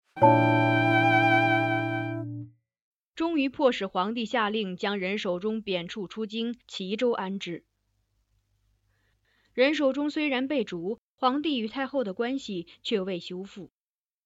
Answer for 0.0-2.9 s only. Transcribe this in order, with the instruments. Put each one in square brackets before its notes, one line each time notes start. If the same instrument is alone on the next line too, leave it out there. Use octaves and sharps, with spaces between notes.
[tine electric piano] A#2 D4 [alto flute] E4 [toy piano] C#5 A5 [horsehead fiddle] G5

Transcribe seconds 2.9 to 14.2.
终于迫使皇帝下令将人手中贬黜出京，齐州安置。人手中虽然被逐，皇帝与太后的关系却未修复。